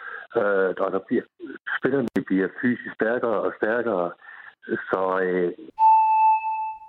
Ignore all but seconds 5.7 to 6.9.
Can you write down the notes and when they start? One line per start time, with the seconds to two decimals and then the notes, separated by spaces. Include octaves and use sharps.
5.78 A5